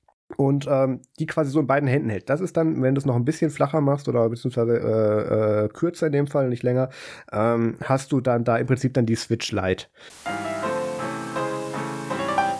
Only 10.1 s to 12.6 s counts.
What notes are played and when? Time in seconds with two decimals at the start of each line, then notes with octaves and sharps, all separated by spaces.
10.26 G#2 E3 G3 F5
10.45 E5
10.62 D3 F3 A3 C4 C5
10.99 C3 E3 A3 C#4
11.36 C#3 E3 G#3 C5
11.74 C#3 E3 A3
12.10 G#2 E3 G3 C4 C5
12.19 C#5
12.28 D5
12.38 G5